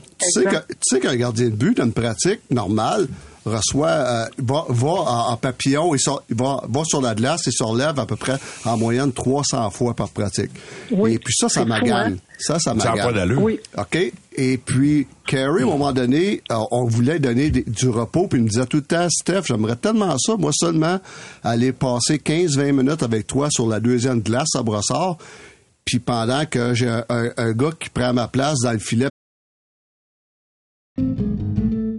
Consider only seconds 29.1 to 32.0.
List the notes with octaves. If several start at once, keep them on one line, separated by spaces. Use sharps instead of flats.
D1 A1 C4
D#1 B1 G#3
G1 G#2
A#1 A2 G#3 A3
A3